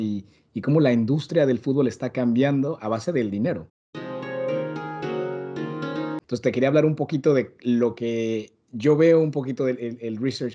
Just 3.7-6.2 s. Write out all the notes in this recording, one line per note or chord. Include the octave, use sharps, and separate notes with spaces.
C3 F3 G#3 D#5
C#5
D#3 A#3 A#4
G#4
C#3 F#3 A#3 F#4
D#3 A#3 F4
C#4
D#4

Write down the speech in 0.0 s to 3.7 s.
Y, cómo la industria del fútbol está cambiando a base del dinero.